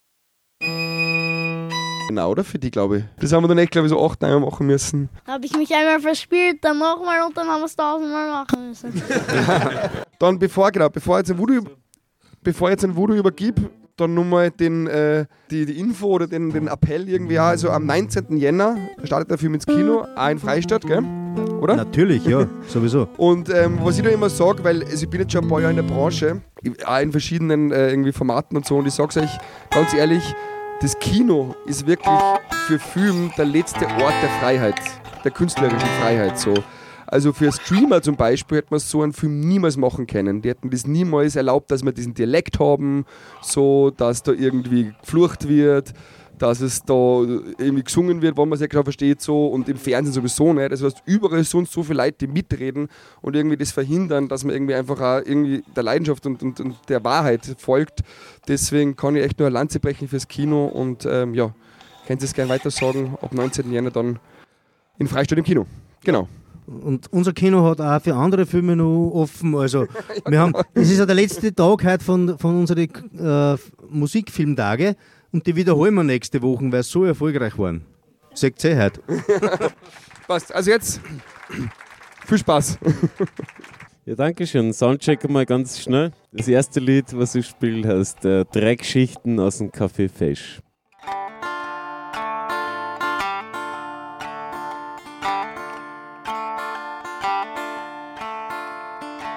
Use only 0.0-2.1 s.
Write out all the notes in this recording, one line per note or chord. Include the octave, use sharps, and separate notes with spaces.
E3 D#7
B5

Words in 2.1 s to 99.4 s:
auch, oder? Für die, glaube ich. Das haben wir dann echt, glaube ich, so acht Mal machen müssen. habe ich mich einmal verspielt, dann nochmal und dann haben wir es tausendmal machen müssen. Dann bevor, genau, bevor jetzt ein Voodoo, bevor jetzt ein Voodoo übergib, dann nochmal den, äh, die, die Info oder den, den Appell irgendwie. auch. Also am 19. Jänner startet der Film ins Kino, auch in Freistadt, gell? Oder? Natürlich, ja, sowieso. Und ähm, was ich da immer sage, weil also ich bin jetzt schon ein paar Jahre in der Branche, auch in verschiedenen äh, irgendwie Formaten und so, und ich sage euch ganz ehrlich, das Kino ist wirklich für Film der letzte Ort der Freiheit, der künstlerischen Freiheit. So. Also für Streamer zum Beispiel hätte man so einen Film niemals machen können. Die hätten das niemals erlaubt, dass wir diesen Dialekt haben, so dass da irgendwie geflucht wird, dass es da irgendwie gesungen wird, wenn man es ja genau versteht, so und im Fernsehen sowieso nicht. Das heißt, überall sonst so viele Leute, die mitreden und irgendwie das verhindern, dass man irgendwie einfach auch irgendwie der Leidenschaft und, und, und der Wahrheit folgt. Deswegen kann ich echt nur eine Lanze brechen fürs Kino und ähm, ja, könnt ihr es gerne weiter sagen, ab 19. Jänner dann in Freistadt im Kino. Genau. Und unser Kino hat auch für andere Filme noch offen. Also, wir haben, es ist ja der letzte Tag heute von, von unseren äh, Musikfilmtage und die wiederholen wir nächste Woche, weil sie so erfolgreich waren. Seht ihr heute. Passt. Also jetzt viel Spaß. Ja, danke schön. Soundcheck mal ganz schnell. Das erste Lied, was ich spiele, heißt äh, Drei Geschichten aus dem Café Fesch.